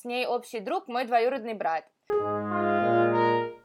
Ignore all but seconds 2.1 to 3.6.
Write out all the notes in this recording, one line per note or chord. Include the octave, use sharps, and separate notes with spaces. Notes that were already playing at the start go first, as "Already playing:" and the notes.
Already playing: G#4
G#2 G#3
F4
A#2 G#3
A#4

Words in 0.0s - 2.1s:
с ней общий друг, мой двоюродный брат.